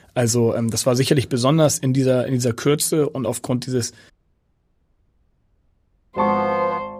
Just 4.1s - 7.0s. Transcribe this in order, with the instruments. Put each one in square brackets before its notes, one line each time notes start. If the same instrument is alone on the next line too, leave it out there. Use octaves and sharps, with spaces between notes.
[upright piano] G#1 A5 C#6 [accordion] F3 B3 [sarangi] C5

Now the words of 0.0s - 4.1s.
Also ähm, das war sicherlich besonders in dieser, in dieser Kürze und aufgrund dieses